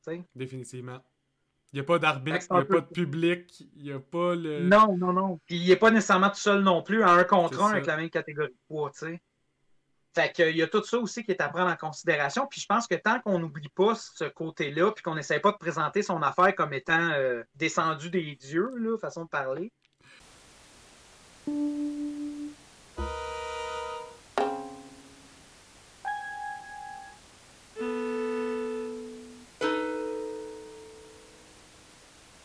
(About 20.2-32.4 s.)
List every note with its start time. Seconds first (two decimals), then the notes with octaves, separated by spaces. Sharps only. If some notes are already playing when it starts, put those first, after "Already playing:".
21.47 D4
22.98 C#2 A#4 B4 D#5
24.38 C#3 C4
26.05 G5 G#5 G#6
27.76 B3 A4
29.61 D#4 A4 B4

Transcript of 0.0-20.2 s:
Définitivement. Il n'y a pas d'arbitre, il n'y a pas de public, il n'y a pas le. Non, non, non. Puis il n'est pas nécessairement tout seul non plus, à un contre un avec la même catégorie de poids, tu sais. Fait qu'il y a tout ça aussi qui est à prendre en considération. Puis je pense que tant qu'on n'oublie pas ce côté-là, puis qu'on n'essaie pas de présenter son affaire comme étant euh, descendu des dieux, là, façon de parler,